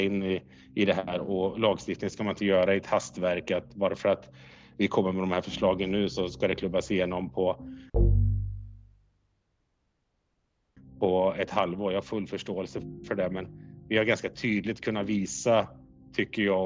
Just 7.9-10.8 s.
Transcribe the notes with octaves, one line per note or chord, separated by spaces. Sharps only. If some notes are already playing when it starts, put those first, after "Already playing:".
G1 A#2